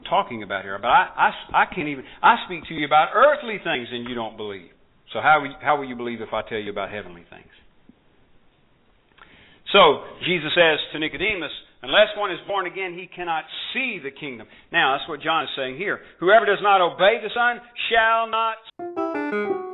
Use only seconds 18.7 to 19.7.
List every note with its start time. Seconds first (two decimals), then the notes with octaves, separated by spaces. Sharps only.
18.79 F4
18.96 E4 G4
19.14 D4 G#4
19.32 G#3
19.45 G4
19.50 F#4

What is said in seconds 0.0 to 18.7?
talking about here. But I, I, I can't even, I speak to you about earthly things and you don't believe. So how, how will you believe if I tell you about heavenly things? So, Jesus says to Nicodemus, unless one is born again, he cannot see the kingdom. Now, that's what John is saying here. Whoever does not obey the Son shall not